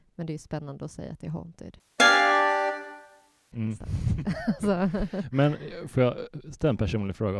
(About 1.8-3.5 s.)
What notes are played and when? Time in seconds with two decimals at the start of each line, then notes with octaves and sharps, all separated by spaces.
2.00 D4 G4 D5 F5 G#5